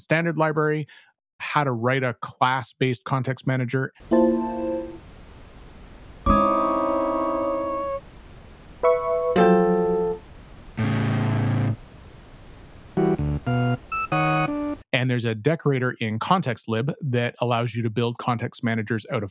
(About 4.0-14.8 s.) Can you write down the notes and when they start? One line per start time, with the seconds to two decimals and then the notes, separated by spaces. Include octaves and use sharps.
4.11 A#3 E4 F4 C5 A5
6.26 G#3 C4 C#4 D#4 E4 C#5 D6 D#6
8.83 B4 E5 C#6
9.36 F3 F#3 A4 G5
10.79 A2 C#3
12.97 E3 G3 F#4
13.18 D2
13.47 B2 F5
13.92 E6
14.12 D#3 C#5 F#5 D#6
14.48 D4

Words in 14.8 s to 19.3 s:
And there's a decorator in ContextLib that allows you to build context managers out of